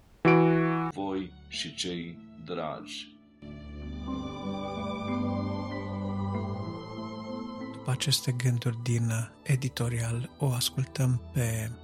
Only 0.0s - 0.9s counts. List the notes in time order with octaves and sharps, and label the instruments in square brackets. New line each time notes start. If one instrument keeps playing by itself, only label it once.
[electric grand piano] E3 F#4 D7